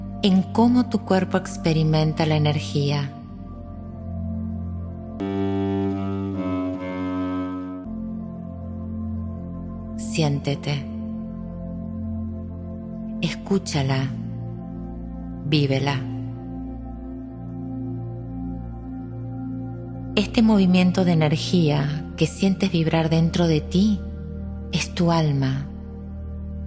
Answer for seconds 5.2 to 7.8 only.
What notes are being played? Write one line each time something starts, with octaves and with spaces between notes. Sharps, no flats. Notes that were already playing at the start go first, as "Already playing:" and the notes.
Already playing: G2
G2
F#2
F#2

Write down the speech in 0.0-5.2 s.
en cómo tu cuerpo experimenta la energía.